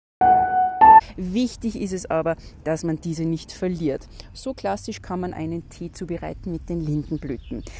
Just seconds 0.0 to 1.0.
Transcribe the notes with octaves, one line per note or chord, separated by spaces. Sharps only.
F#5
A5